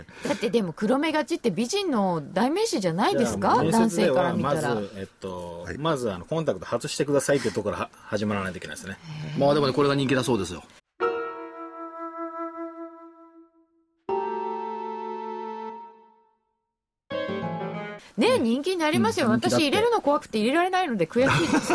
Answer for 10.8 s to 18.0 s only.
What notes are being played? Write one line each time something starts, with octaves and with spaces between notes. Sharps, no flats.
E4 F#4 A#4 E6
A3 F#4 G4 A#5
D#4 C5 C#5
A3 D4 G4
E3 F3 A3
B2 F#3 G3
G#3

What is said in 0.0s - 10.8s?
だってでも黒目がちって美人の代名詞じゃないですか？男性から見たら。まず、えっと、まず、あの、コンタクト外してくださいっていうところからは始まらないといけないですね。まあでもね、これが人気だそうですよ。